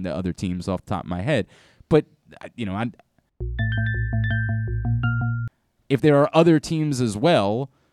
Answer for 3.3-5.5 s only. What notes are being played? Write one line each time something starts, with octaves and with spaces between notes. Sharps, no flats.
A#1
A2 A6
G6
A2
A6
A#1
A2
A6
A2 G6
A2
A#1
A#2
A#2 F6
A#2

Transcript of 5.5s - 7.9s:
if there are other teams as well